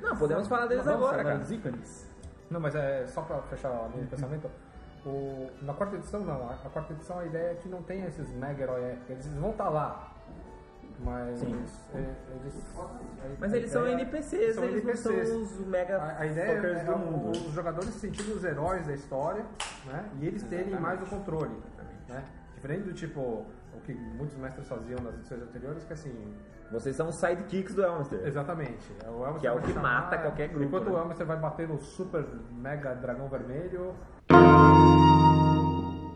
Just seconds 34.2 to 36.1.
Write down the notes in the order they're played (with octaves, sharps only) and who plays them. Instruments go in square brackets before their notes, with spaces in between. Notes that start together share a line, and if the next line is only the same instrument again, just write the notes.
[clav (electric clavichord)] F2 F4 [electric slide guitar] D#3 [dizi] A#5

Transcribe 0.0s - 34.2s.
Não, podemos falar deles Vamos agora, falar cara. dos ícones? Não, mas é só pra fechar a linha de pensamento. O, na quarta edição, não. A, a quarta edição, a ideia é que não tem esses mega heróis. Eles vão estar lá. Mas. é, eles, a- Mas eles são NPCs, são eles NPCs. não são os mega A, a ideia é, do é mundo. os jogadores se sentirem os heróis da história, né? E eles terem mais o controle, né? Diferente do tipo, o que muitos mestres faziam nas edições anteriores, que assim, Vocês são os sidekicks do Elminster. Exatamente. É o Elminster Que é o que mata qualquer grupo, Enquanto né? o Elminster vai bater no super mega dragão vermelho.